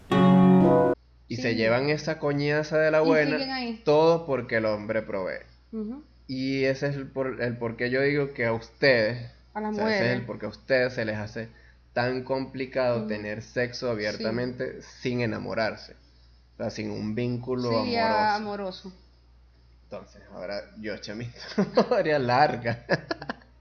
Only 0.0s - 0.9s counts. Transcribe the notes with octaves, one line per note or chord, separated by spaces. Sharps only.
C#3 F#3 F#4
D#4 F4 B4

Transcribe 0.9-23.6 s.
y Sí. se llevan esa coñaza de la buena, todo porque el hombre provee. Y ese es el por, el por qué yo digo que a ustedes, A las o sea, ese es el mujeres. porque a ustedes se les hace tan complicado tener sexo abiertamente sin enamorarse. Sea, sin un vínculo Sí, amoroso. amoroso. Entonces, ahora yo eché mi teoría larga.